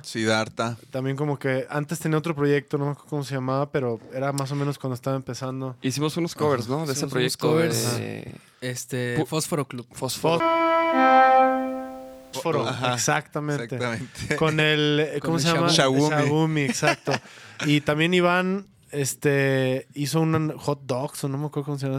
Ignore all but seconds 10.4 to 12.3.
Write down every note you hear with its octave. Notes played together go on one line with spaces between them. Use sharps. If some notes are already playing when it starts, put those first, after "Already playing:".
Already playing: E4
C4